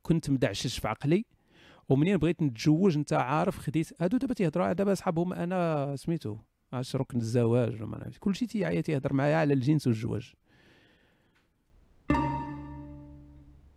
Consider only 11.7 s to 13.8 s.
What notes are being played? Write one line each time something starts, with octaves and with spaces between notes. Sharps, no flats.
C#2 D4 A#5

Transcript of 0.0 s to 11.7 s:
كنت مدعشش في عقلي. ومنين بغيت نتزوج انت عارف خديت. هادو دابا تيهضروا دابا صحابهم أنا سميتو عاش ركن الزواج كلشي تيعيا تيهضر معايا على الجنس والزواج